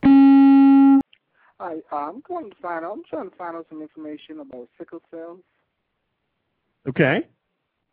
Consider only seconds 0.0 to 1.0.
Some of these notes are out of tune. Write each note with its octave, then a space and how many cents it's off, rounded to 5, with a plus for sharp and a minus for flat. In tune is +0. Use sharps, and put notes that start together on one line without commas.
C#4 -20